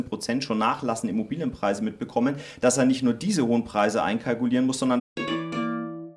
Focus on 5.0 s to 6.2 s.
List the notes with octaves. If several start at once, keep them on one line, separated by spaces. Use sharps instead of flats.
C#5
E3 D5
A#3 D5